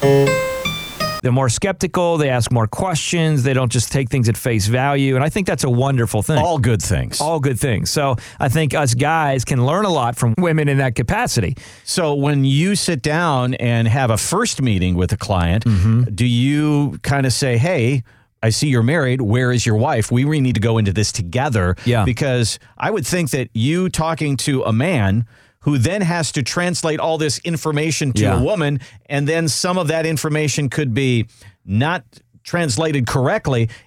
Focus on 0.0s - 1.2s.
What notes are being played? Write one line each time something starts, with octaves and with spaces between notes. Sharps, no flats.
C#3
C5
D6
D#5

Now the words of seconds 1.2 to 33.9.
They're more skeptical. They ask more questions. They don't just take things at face value. And I think that's a wonderful thing. All good things. All good things. So I think us guys can learn a lot from women in that capacity. So when you sit down and have a first meeting with a client, mm-hmm. do you kind of say, hey, I see you're married. Where is your wife? We really need to go into this together. Yeah. Because I would think that you talking to a man who then has to translate all this information to yeah. a woman, and then some of that information could be not translated correctly